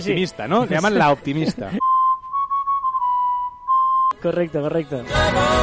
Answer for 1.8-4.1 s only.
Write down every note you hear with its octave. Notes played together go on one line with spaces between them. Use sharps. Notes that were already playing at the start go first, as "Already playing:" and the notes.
Already playing: C6
C#6
C#6
C#6
C6
C6
B5
C6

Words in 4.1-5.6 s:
correcto, correcto.